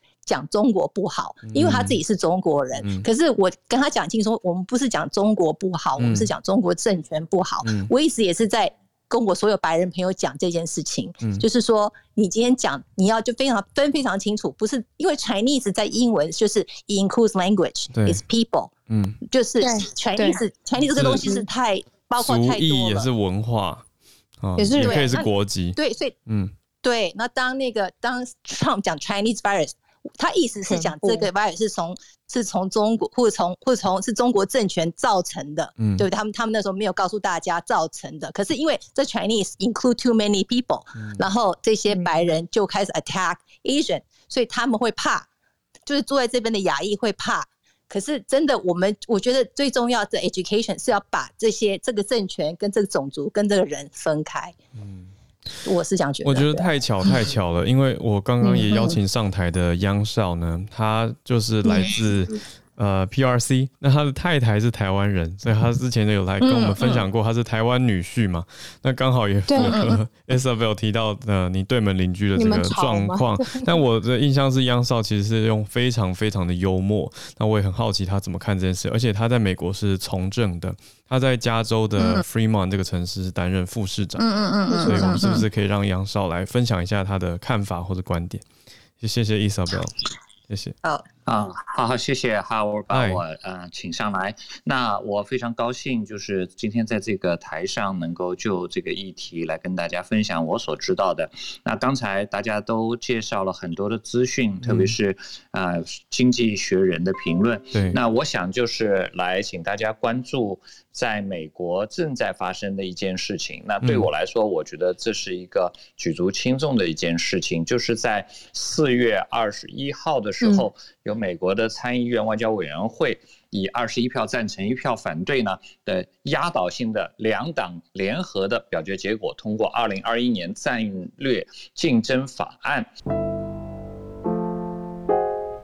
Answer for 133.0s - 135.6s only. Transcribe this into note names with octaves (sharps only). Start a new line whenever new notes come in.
G1 E4 E5
F3 A3
F#4 G#4 C5 D#5 F#5 G5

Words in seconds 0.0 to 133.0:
讲中国不好，因为他自己是中国人。嗯、可是我跟他讲清楚，我们不是讲中国不好，嗯、我们是讲中国政权不好。嗯、我一直也是在 跟我所有白人朋友讲这件事情，嗯、就是说，你今天讲，你要就非常分非常清楚，不是因为 Chinese 在英文就是 includes language 对。is people，嗯，就是 Chinese Chinese 这个东西是太是包括太多了，也是文化，哦、也是。也可以是国籍，对，所以嗯，对。那当那个当 Trump 讲 Chinese virus。他意思是讲这个 virus 是从 是从中国或者从或者从是中国政权造成的，嗯，对，他们他们那时候没有告诉大家造成的，可是因为这 Chinese include too many people，然后这些白人就开始 attack Asian，所以他们会怕，就是住在这边的亚裔会怕。可是真的，我们我觉得最重要的 education 是要把这些这个政权跟这个种族跟这个人分开。嗯。我是想觉得，我觉得太巧太巧了，因为我刚刚也邀请上台的央少呢，他就是来自。呃，PRC，那他的太太是台湾人，所以他之前就有来跟我们分享过，他是台湾女婿嘛。那刚好也符合 Isabel 提到的你对门邻居的这个状况。但我的印象是，央少其实是用非常非常的幽默。那我也很好奇他怎么看这件事，而且他在美国是从政的，他在加州的 Fremont 这个城市是担任副市长。嗯嗯嗯。所以我们是不是可以让央少来分享一下他的看法或者观点？谢谢 Isabel，谢谢。好。啊，好好，谢谢 Howard 把我呃请上来。那我非常高兴，就是今天在这个台上能够就这个议题来跟大家分享我所知道的。那刚才大家都介绍了很多的资讯，特别是啊经济学人的评论。对，那我想就是来请大家关注在美国正在发生的一件事情。那对我来说，我觉得这是一个举足轻重的一件事情，就是在四月二十一号的时候有。美国的参议院外交委员会以二十一票赞成、一票反对呢的压倒性的两党联合的表决结果，通过二零二一年战略竞争法案。